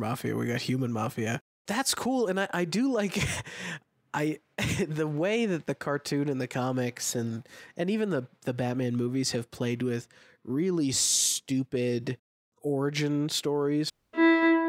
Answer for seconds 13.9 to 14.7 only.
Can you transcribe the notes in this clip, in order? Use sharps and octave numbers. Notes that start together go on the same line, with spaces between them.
E4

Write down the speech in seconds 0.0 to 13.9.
Mafia, we got Human Mafia. That's cool. And I, I do like, I, the way that the cartoon and the comics and, and even the, the Batman movies have played with really stupid origin stories